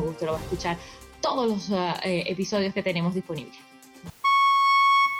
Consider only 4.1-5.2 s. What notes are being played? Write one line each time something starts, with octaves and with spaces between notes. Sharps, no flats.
C#6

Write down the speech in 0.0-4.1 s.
gusto lo va a escuchar todos los eh, episodios que tenemos disponibles.